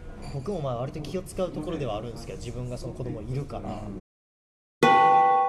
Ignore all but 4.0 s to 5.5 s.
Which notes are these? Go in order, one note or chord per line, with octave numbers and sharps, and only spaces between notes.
B4 G5 A5 C#6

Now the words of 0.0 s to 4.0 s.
僕もまあ割と気を使うところではあるんですけど自分がその子供いるから、